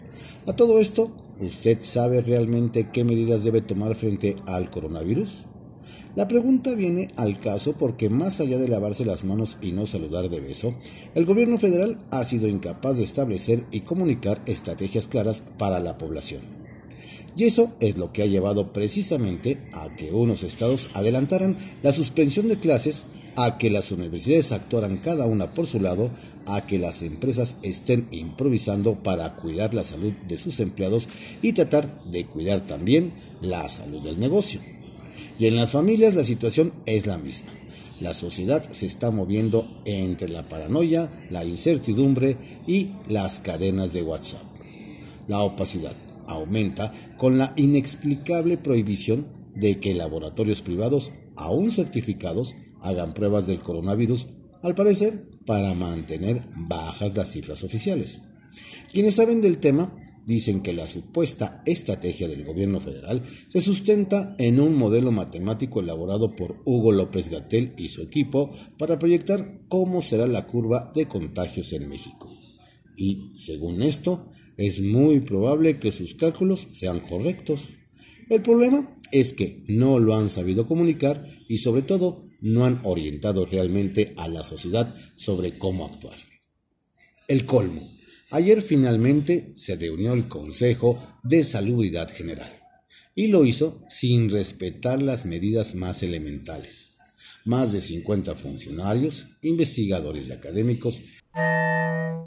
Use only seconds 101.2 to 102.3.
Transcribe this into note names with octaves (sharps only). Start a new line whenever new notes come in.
E3 D#5 A5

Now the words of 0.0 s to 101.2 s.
A todo esto, ¿usted sabe realmente qué medidas debe tomar frente al coronavirus? La pregunta viene al caso porque más allá de lavarse las manos y no saludar de beso, el gobierno federal ha sido incapaz de establecer y comunicar estrategias claras para la población. Y eso es lo que ha llevado precisamente a que unos estados adelantaran la suspensión de clases, a que las universidades actuaran cada una por su lado, a que las empresas estén improvisando para cuidar la salud de sus empleados y tratar de cuidar también la salud del negocio. Y en las familias la situación es la misma. La sociedad se está moviendo entre la paranoia, la incertidumbre y las cadenas de WhatsApp. La opacidad aumenta con la inexplicable prohibición de que laboratorios privados, aún certificados, hagan pruebas del coronavirus, al parecer para mantener bajas las cifras oficiales. Quienes saben del tema dicen que la supuesta estrategia del gobierno federal se sustenta en un modelo matemático elaborado por Hugo López Gatel y su equipo para proyectar cómo será la curva de contagios en México. Y, según esto, es muy probable que sus cálculos sean correctos. El problema es que no lo han sabido comunicar y sobre todo no han orientado realmente a la sociedad sobre cómo actuar. El colmo Ayer finalmente se reunió el Consejo de Salubridad General y lo hizo sin respetar las medidas más elementales. Más de 50 funcionarios, investigadores y académicos